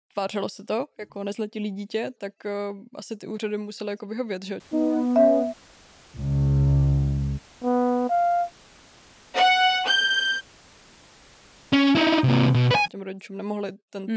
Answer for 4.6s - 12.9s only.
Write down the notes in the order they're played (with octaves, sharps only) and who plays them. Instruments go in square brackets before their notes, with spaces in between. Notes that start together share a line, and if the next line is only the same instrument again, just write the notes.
[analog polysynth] B3 [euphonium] D#4
[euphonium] C#4 [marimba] E5
[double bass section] C#2
[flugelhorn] B3
F5
[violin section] F#5
G6
[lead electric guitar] C#4
D#4 E4
C3 A#3
B2
B4 G#5